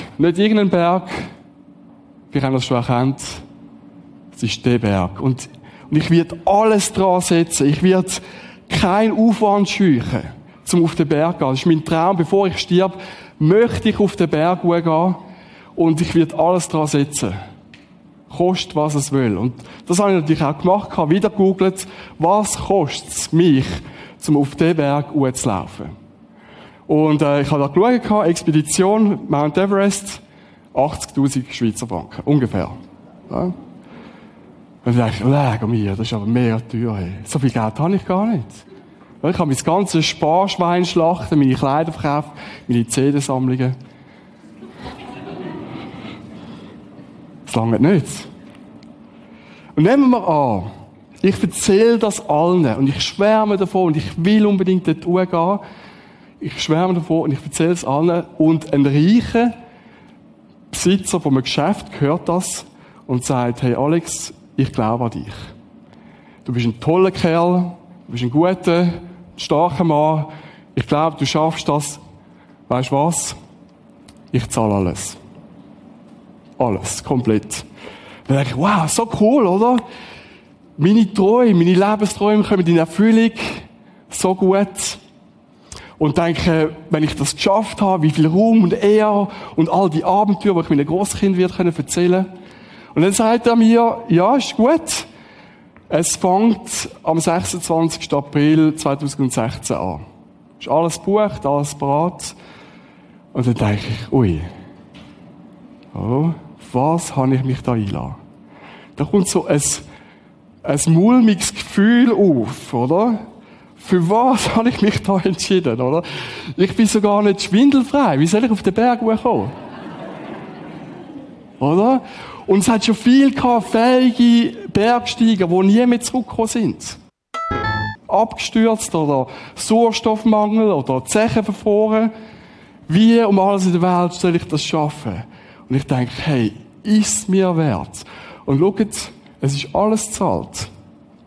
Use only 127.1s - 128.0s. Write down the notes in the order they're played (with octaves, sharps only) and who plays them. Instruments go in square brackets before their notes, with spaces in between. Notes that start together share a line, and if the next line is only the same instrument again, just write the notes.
[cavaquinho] E5
[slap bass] F2 A2 [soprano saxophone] G#4
[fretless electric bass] G#1 G#2 [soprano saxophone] A5